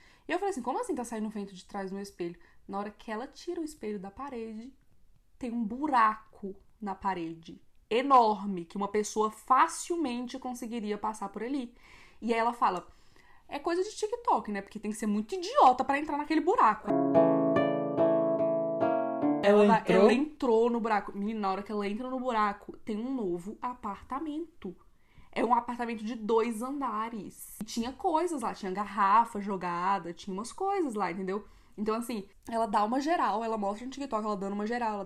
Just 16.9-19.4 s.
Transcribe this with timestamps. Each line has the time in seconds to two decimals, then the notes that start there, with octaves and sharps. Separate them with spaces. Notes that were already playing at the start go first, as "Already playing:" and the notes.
Already playing: C#3 F3 C#4 E4
17.15 E3 A3
17.56 C#3 D5
17.98 E3 A3 E4
18.39 E3
18.81 A#3 C#4 E4
19.22 D3